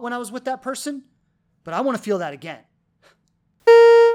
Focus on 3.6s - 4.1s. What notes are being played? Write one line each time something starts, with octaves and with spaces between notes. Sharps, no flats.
A#4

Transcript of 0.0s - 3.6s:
when I was with that person, but I want to feel that again.